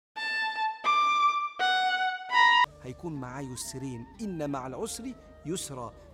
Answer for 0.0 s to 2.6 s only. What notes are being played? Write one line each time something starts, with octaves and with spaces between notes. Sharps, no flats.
A5
D6
F#5
A#5 B5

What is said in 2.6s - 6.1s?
هيكون معاه يسرين. إن مع العسر يسرا